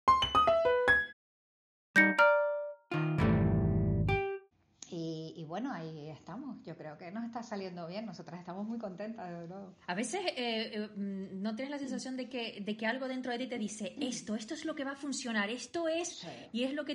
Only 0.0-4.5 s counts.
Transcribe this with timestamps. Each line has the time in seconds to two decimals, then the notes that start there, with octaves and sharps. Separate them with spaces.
0.08 C6
0.22 F#7
0.35 D#6
0.47 E5
0.65 B4
0.88 G#6
1.96 G3 D#4 G6 A#6 C#7
2.19 D5 A#5 F6
2.91 D#3 F4
3.18 G#1 F2 C3 E3 G3 A3
4.09 G4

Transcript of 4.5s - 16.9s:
Y, bueno, ahí estamos. Yo creo que nos está saliendo bien. Nosotras estamos muy contentas, de verdad. A veces eh, eh, mm, no tienes la sensación de que, de que algo dentro de ti te dice esto, esto es lo que va a funcionar, esto es, y es lo que